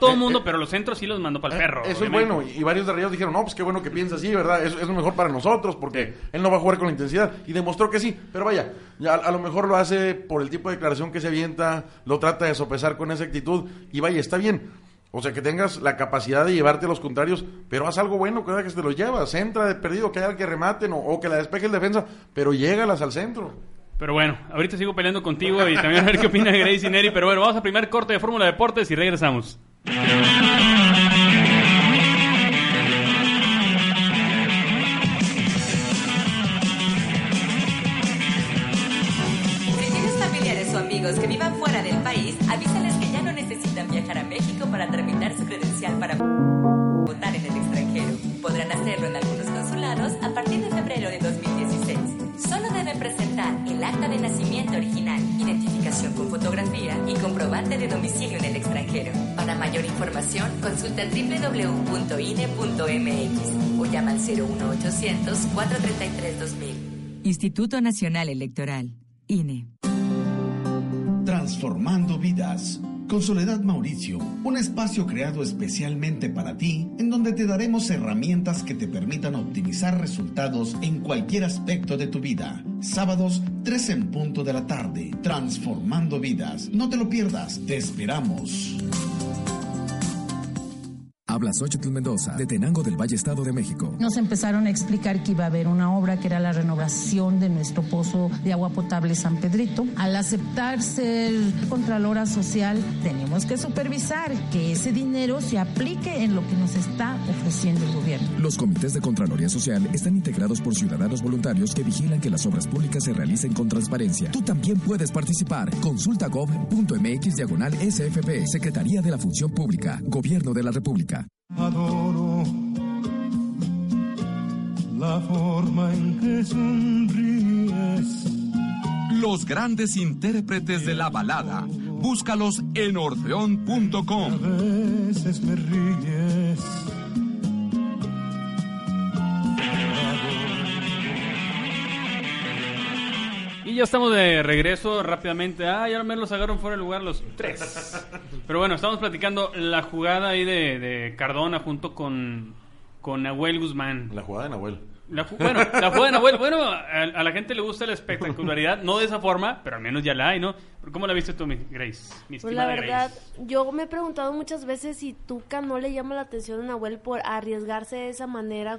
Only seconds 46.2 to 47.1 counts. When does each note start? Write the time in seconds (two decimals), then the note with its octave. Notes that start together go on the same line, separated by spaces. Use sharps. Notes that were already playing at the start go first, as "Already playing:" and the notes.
Already playing: E3 A#3
46.38 C#3
46.64 A#3
46.91 E3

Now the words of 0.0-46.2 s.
todo el eh, mundo, eh, pero los centros sí los mandó para el Eh, perro. Eso obviamente. es bueno. Y, y varios de Rayados dijeron, no, pues qué bueno que piensa así, ¿verdad? Eso es lo mejor para nosotros, porque él no va a jugar con la intensidad. Y demostró que sí. Pero vaya, ya, a, a lo mejor lo hace por el tipo de declaración que se avienta, lo trata de sopesar con esa actitud. Y vaya, está bien. O sea, que tengas la capacidad de llevarte a los contrarios, pero haz algo bueno cada que se te los llevas. Entra de perdido, que haya que rematen o, o que la despeje el defensa, pero llégalas al centro. Pero bueno, ahorita sigo peleando contigo y también a ver qué opina Grace y Neri. Pero bueno, vamos a primer corte de Fórmula Deportes y regresamos. Para